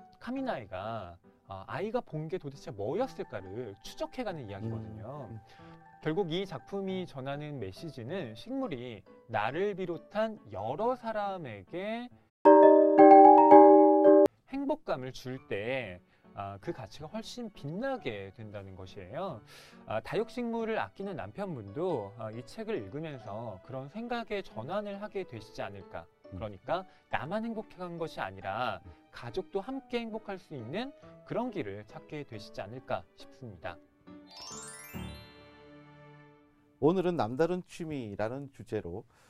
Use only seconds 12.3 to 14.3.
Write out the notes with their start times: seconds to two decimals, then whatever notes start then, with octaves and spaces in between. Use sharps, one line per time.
12.45 D#4 G4 D5 A#5
12.63 D#5
12.98 D#4 G4 D5 G5
13.11 G5
13.25 G#5
13.38 A#5
13.51 D#4 G4 D5 G#5
14.04 D#4 G4 D5